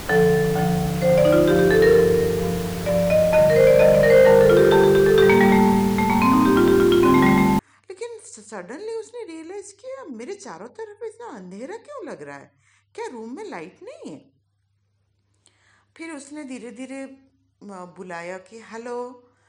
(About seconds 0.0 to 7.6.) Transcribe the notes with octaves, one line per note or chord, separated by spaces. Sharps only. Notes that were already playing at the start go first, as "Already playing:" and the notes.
D2 D3 F3 A4
D2 D3 F3
D2 D3 F3 C5
D5
D#4
F4
G2 F3 G4
G4
A4
A#4
G2 F3
G2 F3
G2 F3 D5
D#5
F2 D3 G3 D#5
A#4
C5
D5
F2 D3 G3 D#5
D5
A#4
C5
F2 D3 G3 A#4
A4
F4
G4
F2 D3 G3 G4
G4
G4
A4
A2 G3 G4
A#3
G3
A3
A2 G3
A3
A2 G3 A#3
C4
D#4
G4
A2 G3 F4
G4
F4
F4
D#2 D3 G3 C4
A3
G3
A3
A3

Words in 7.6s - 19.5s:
लेकिन सडनली उसने रियलाइज़ किया, मेरे चारों तरफ़ इतना अंधेरा क्यों लग रहा है? क्या रूम में लाइट नहीं है? फिर उसने धीरे धीरे बुलाया कि, हेलो,